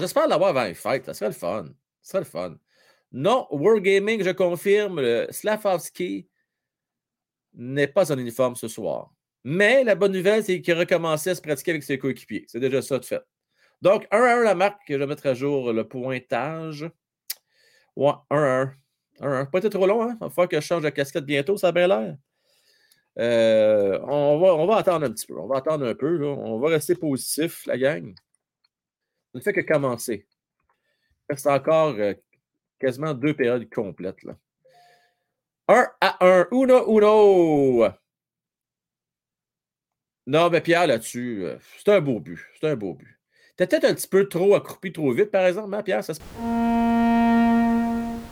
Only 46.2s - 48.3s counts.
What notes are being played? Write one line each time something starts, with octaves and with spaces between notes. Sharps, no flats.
A#3